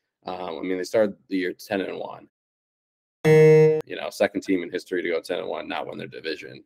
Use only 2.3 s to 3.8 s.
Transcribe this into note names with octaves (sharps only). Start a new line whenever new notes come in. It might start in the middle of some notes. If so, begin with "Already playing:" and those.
D#3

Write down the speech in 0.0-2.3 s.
Um, I mean, they started the year ten and one.